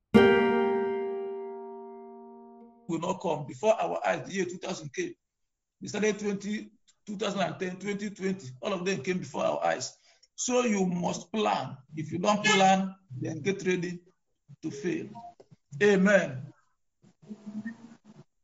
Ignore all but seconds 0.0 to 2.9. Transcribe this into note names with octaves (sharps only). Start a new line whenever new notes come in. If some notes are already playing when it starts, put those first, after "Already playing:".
A#3 G4 G5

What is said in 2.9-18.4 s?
will not come. Before our eyes, the year 2000 came. We started 20, 2010, 2020. All of them came before our eyes. So you must plan. If you don't plan, then get ready to fail. Amen.